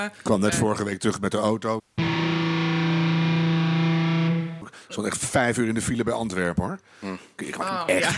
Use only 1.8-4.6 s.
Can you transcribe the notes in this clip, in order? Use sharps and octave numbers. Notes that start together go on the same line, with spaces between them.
E3 A#4